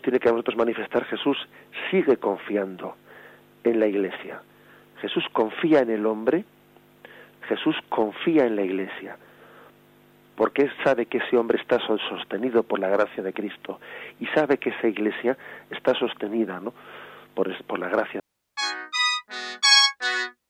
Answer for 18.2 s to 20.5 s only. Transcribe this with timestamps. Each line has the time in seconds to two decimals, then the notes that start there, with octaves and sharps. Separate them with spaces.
18.58 B3 D#4 F#4 G#5 C#6
18.93 B5 D#6
19.28 G#3 B3 F#4
19.64 G#5 C#6
20.00 B3 F#4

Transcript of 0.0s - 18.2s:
tiene que a nosotros manifestar Jesús sigue confiando en la iglesia. Jesús confía en el hombre, Jesús confía en la iglesia, porque sabe que ese hombre está sostenido por la gracia de Cristo y sabe que esa iglesia está sostenida ¿no? por, por la gracia